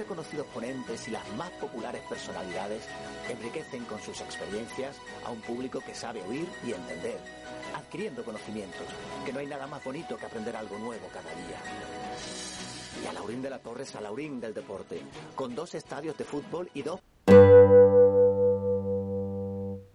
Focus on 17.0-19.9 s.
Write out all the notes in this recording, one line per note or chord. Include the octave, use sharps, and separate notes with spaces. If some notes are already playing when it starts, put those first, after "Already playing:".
G2 B4